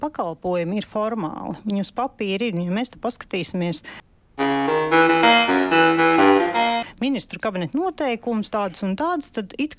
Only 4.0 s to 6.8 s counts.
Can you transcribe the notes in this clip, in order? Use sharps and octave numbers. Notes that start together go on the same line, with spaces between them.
C#3
D#3
E3
E3
A#3
F#2
E3
E3
G2
F3
A#3